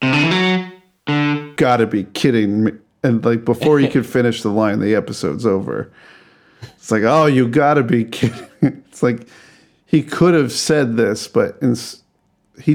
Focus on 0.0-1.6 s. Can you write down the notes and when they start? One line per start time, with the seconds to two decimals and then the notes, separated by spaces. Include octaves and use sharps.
0.03 C3
0.13 D3
0.23 E3
0.31 F#3
1.08 D3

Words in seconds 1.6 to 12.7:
got to be kidding me. And like before he could finish the line, the episode's over. It's like, oh, you got to be kidding. It's like he could have said this, but ins- he